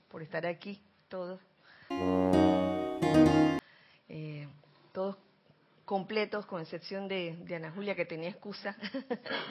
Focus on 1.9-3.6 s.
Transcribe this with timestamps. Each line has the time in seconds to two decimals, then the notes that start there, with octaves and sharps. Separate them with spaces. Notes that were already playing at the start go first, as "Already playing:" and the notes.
Already playing: C#4 F4
1.99 F#2
2.33 D#4 F#4
3.02 D#3 C#4 F4
3.14 B3 D#4
3.26 C#4 F4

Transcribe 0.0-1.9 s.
por estar aquí, todos,